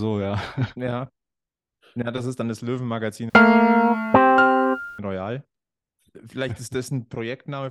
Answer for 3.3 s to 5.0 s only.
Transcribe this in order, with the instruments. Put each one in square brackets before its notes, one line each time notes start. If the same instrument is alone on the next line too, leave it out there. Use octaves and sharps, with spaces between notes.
[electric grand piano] A3 F6 C7 [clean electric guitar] A#3
[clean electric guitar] C4 G4 C5
[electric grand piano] F6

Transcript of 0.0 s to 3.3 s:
so, ja. Ja. Ja, das ist dann das Löwenmagazin